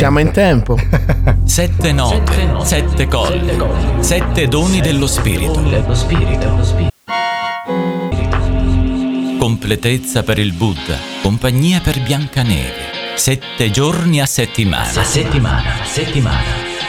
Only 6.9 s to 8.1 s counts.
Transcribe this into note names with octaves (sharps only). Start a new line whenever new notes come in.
F5 A#5 C#6 F6 F#6
F3 F#3 C4 F#4 G#4 B4